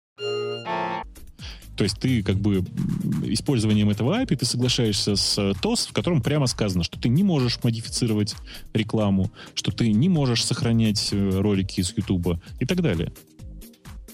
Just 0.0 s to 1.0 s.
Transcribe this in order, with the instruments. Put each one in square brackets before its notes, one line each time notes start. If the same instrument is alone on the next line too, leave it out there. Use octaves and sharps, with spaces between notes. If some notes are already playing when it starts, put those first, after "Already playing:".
[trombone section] A#2 [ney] G#4 [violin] F6
[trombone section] C#2 A2 F3 [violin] A3 A#3 [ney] G5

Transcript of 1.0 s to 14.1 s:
То есть ты как бы использованием этого API ты соглашаешься с TOS, в котором прямо сказано, что ты не можешь модифицировать рекламу, что ты не можешь сохранять э, ролики из YouTube и так далее.